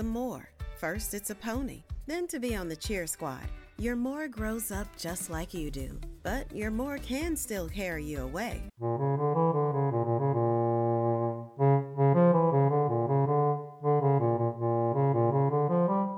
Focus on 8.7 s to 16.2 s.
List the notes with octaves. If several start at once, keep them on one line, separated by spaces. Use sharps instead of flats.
A#2
C#3
D3
E3
D3
C#3
A#2
A#2
C#3
A#2
C#3
C#3
F3
E3
C#3
D3
A#2
C#3
D3
D3
C#3
A#2
A#2
A#2
C#3
A#2
C#3
D3
F3
G3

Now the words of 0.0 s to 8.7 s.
a more. First, it's a pony, then to be on the cheer squad. Your more grows up just like you do, but your more can still carry you away